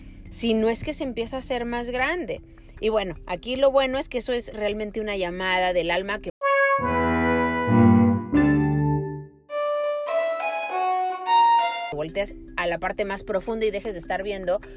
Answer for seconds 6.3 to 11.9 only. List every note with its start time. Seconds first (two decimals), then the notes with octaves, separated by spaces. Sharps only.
6.42 C#5
6.81 E2 B4
7.67 G2 A#2
8.33 D2 D3 G3 A5
9.51 D5
10.07 E5
10.42 G#5
10.72 F#4
11.27 A#5
11.61 F5